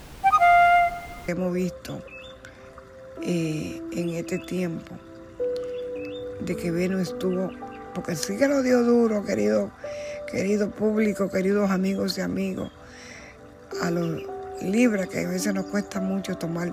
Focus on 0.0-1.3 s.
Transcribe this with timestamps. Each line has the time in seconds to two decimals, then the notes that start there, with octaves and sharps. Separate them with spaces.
0.24 G5
0.32 D#6
0.40 F5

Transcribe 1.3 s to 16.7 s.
hemos visto eh, en este tiempo de que Venus estuvo, porque sí que lo dio duro, querido, querido público, queridos amigos y amigos, a los libras que a veces nos cuesta mucho tomar